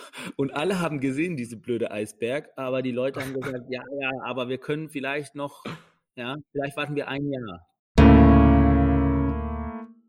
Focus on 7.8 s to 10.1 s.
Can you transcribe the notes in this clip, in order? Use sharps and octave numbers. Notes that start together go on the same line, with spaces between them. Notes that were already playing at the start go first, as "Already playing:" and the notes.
D2 A2 C#3 A3 A#3 E4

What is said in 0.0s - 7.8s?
und alle haben gesehen, diese blöde Eisberg, aber die Leute haben gesagt, ja, ja, aber wir können vielleicht noch, ja, vielleicht warten wir ein Jahr.